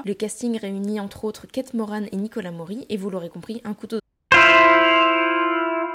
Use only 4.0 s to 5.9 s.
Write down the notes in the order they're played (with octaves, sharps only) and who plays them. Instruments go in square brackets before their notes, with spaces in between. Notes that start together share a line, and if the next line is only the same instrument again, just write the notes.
[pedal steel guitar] E4 F4 C5